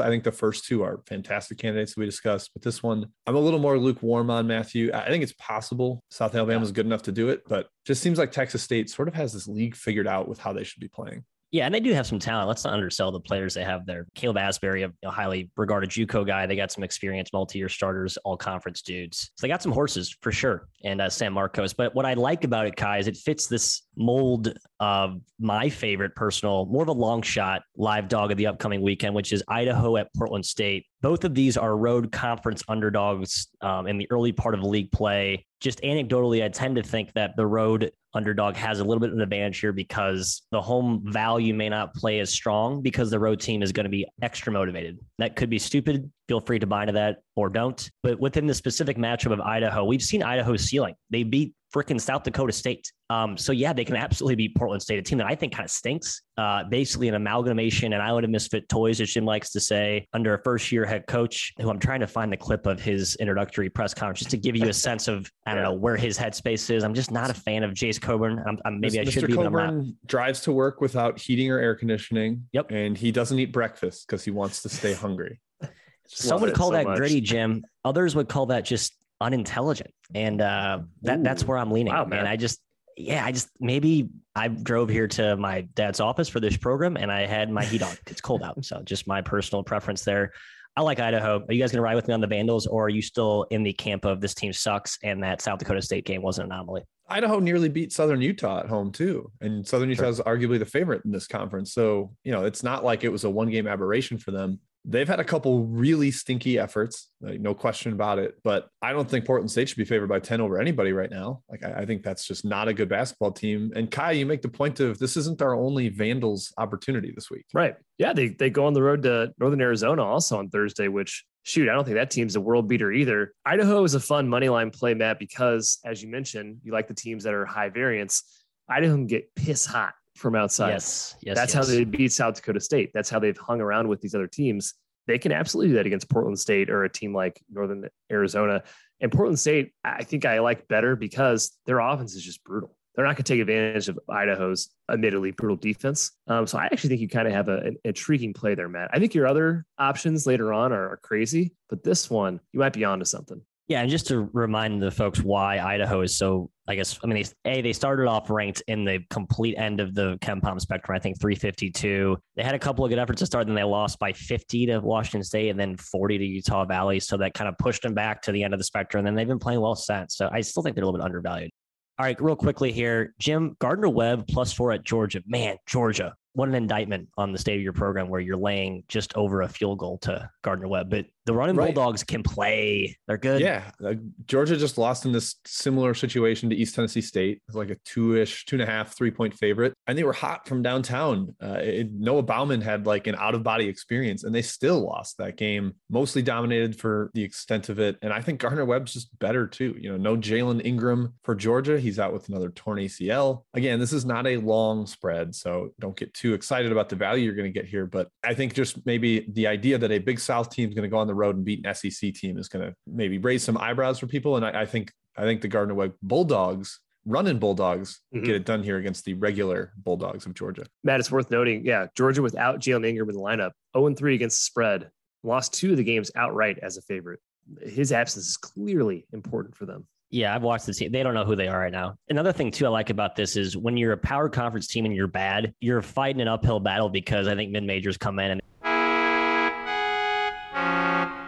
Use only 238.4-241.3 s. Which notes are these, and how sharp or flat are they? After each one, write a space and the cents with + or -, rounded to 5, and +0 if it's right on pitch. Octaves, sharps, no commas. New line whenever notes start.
A#3 +30 E4 +0 G#4 -10
G#4 +0 F#5 +0
F3 +0 C#4 +0 F#4 +30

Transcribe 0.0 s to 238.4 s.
I think the first two are fantastic candidates that we discussed, but this one I'm a little more lukewarm on. Matthew, I think it's possible South Alabama is good enough to do it, but just seems like Texas State sort of has this league figured out with how they should be playing. Yeah, and they do have some talent. Let's not undersell the players they have there. Caleb Asberry, a, highly regarded JUCO guy. They got some experience, multi-year starters, all conference dudes. So they got some horses for sure. And uh, San Marcos. But what I like about it, Ky, is it fits this mold of my favorite personal, more of a long shot live dog of the upcoming weekend, which is Idaho at Portland State. Both of these are road conference underdogs um, in the early part of league play. Just anecdotally, I tend to think that the road underdog has a little bit of an advantage here because the home value may not play as strong because the road team is going to be extra motivated. That could be stupid. Feel free to buy into that or don't. But within the specific matchup of Idaho, we've seen Idaho's ceiling. They beat freaking South Dakota State. Um, so yeah, they can absolutely beat Portland State, a team that I think kind of stinks. Uh, basically an amalgamation, and island of misfit toys, as Jim likes to say, under a first year head coach who I'm trying to find the clip of his introductory press conference just to give you a sense of I don't know where his headspace is. I'm just not a fan of Jase Coburn. I'm, I'm maybe Mr. I should be, Coburn but I'm not. drives to work without heating or air conditioning. Yep, and he doesn't eat breakfast because he wants to stay hungry. Some would call so that much. gritty, Jim. Others would call that just unintelligent, and uh, that that's where I'm leaning. Wow, and man. I just yeah, I just maybe I drove here to my dad's office for this program, and I had my heat on. It's cold out, so just my personal preference there. I like Idaho. Are you guys going to ride with me on the Vandals, or are you still in the camp of this team sucks and that South Dakota State game was an anomaly? Idaho nearly beat Southern Utah at home too, and Southern Utah Sure. is arguably the favorite in this conference. So you know, it's not like it was a one game aberration for them. They've had a couple really stinky efforts, like, no question about it. But I don't think Portland State should be favored by ten over anybody right now. Like I, I think that's just not a good basketball team. And Ky, you make the point of this isn't our only Vandals opportunity this week. Right. Yeah, they they go on the road to Northern Arizona also on Thursday, which shoot, I don't think that team's a world beater either. Idaho is a fun money line play, Matt, because as you mentioned, you like the teams that are high variance. Idaho can get piss hot from outside. Yes, yes. That's yes. how they beat South Dakota State. That's how they've hung around with these other teams. They can absolutely do that against Portland State or a team like Northern Arizona. And Portland State, I think I like better because their offense is just brutal. They're not going to take advantage of Idaho's admittedly brutal defense. Um, so I actually think you kind of have a, an intriguing play there, Matt. I think your other options later on are, are crazy, but this one you might be onto something. Yeah, and just to remind the folks why Idaho is so, I guess, I mean, they, a they started off ranked in the complete end of the KenPom spectrum. I think 352. They had a couple of good efforts to start, then they lost by 50 to Washington State and then 40 to Utah Valley. So that kind of pushed them back to the end of the spectrum. And then they've been playing well since. So I still think they're a little bit undervalued. All right, real quickly here, Jim Gardner Webb plus four at Georgia. Man, Georgia, what an indictment on the state of your program where you're laying just over a field goal to Gardner Webb. But the running Right. Bulldogs can play. They're good. Yeah, uh, Georgia just lost in this similar situation to East Tennessee State, It's like a two-ish, two and a half, three-point favorite, and they were hot from downtown. Uh, it, Noah Baumann had like an out-of-body experience, and they still lost that game, mostly dominated for the extent of it. And I think Gardner Webb's just better too. You know, no Jailyn Ingram for Georgia; he's out with another torn ACL. Again, this is not a long spread, so don't get too excited about the value you're going to get here. But I think just maybe the idea that a Big South team is going to go on the road and beat an SEC team is going to maybe raise some eyebrows for people. And I, I think I think the Gardner Webb Bulldogs, running Bulldogs, Mhm. get it done here against the regular Bulldogs of Georgia. Matt, it's worth noting, yeah, Georgia without Jailyn Ingram in the lineup, 0 3 against the spread, lost two of the games outright as a favorite. His absence is clearly important for them. Yeah, I've watched the team. They don't know who they are right now. Another thing too I like about this is when you're a power conference team and you're bad, you're fighting an uphill battle because I think mid majors come in and